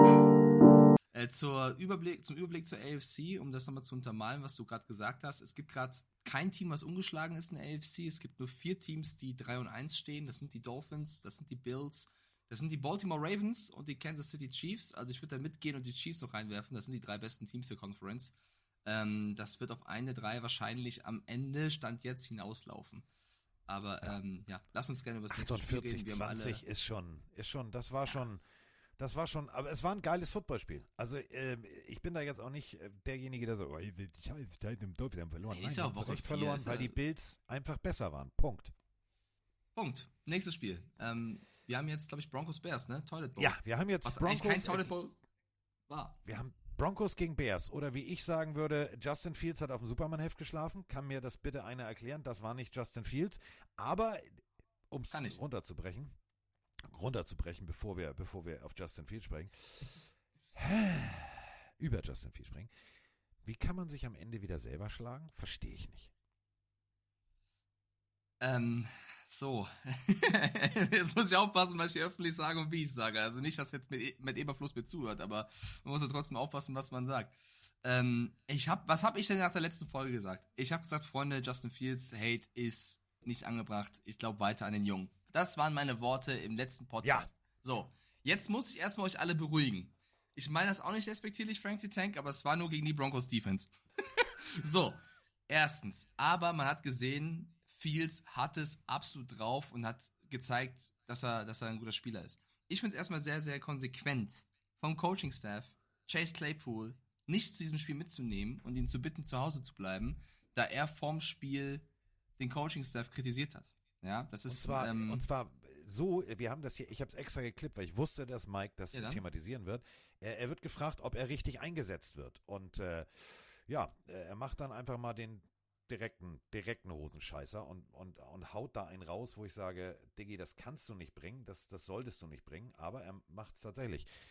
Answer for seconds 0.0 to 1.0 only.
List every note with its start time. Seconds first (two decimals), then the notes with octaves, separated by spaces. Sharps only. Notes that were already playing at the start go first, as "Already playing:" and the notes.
Already playing: D3 G3 A#3 A#5
0.61 D3 G3 A#3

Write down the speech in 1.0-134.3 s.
Äh, zur Überblick, zum Überblick zur AFC, um das nochmal zu untermalen, was du gerade gesagt hast. Es gibt gerade kein Team, was ungeschlagen ist in der AFC. Es gibt nur vier Teams, die 3 und 1 stehen. Das sind die Dolphins, das sind die Bills, das sind die Baltimore Ravens und die Kansas City Chiefs. Also ich würde da mitgehen und die Chiefs noch reinwerfen. Das sind die drei besten Teams der Conference. Ähm, das wird auf eine, drei wahrscheinlich am Ende, Stand jetzt, hinauslaufen. Aber ja, ähm, ja lass uns gerne über das nächste Spiel reden. Wir 20 ist schon, ist schon, das war schon das war schon, aber es war ein geiles Footballspiel. Also äh, ich bin da jetzt auch nicht äh, derjenige, der so, oh, die haben verloren. Nein, ist ja auch recht verloren, weil die Bills einfach besser waren. Punkt. Punkt. Nächstes Spiel. Ähm, wir haben jetzt, glaube ich, Broncos Bears, ne? Toilet Bowl. Ja, wir haben jetzt Was Broncos. kein Toilet Bowl war. Wir haben Broncos gegen Bears. Oder wie ich sagen würde, Justin Fields hat auf dem Superman-Heft geschlafen. Kann mir das bitte einer erklären? Das war nicht Justin Fields. Aber um es runterzubrechen, runterzubrechen, bevor wir, bevor wir auf Justin Fields sprechen, über Justin Fields sprechen. Wie kann man sich am Ende wieder selber schlagen? Verstehe ich nicht. Ähm, so. jetzt muss ich aufpassen, was ich öffentlich sage und wie ich sage. Also nicht, dass jetzt mit, e mit Eberfluss mir zuhört, aber man muss ja trotzdem aufpassen, was man sagt. Ähm, ich hab, was habe ich denn nach der letzten Folge gesagt? Ich habe gesagt, Freunde, Justin Fields Hate ist nicht angebracht. Ich glaube weiter an den Jungen. Das waren meine Worte im letzten Podcast. Ja. So, jetzt muss ich erstmal euch alle beruhigen. Ich meine das auch nicht respektierlich, Frankie Tank, aber es war nur gegen die Broncos Defense. so, erstens. Aber man hat gesehen, Fields hat es absolut drauf und hat gezeigt, dass er, dass er ein guter Spieler ist. Ich finde es erstmal sehr, sehr konsequent vom Coaching-Staff, Chase Claypool, nicht zu diesem Spiel mitzunehmen und ihn zu bitten, zu Hause zu bleiben, da er vorm Spiel den Coaching-Staff kritisiert hat. Ja, das ist und zwar, ähm, und zwar so, wir haben das hier, ich habe es extra geklippt, weil ich wusste, dass Mike das ja, thematisieren wird. Er, er, wird gefragt, ob er richtig eingesetzt wird. Und äh, ja, er macht dann einfach mal den direkten, direkten Hosenscheißer und, und, und haut da einen raus, wo ich sage, Diggi, das kannst du nicht bringen, das, das solltest du nicht bringen, aber er macht es tatsächlich.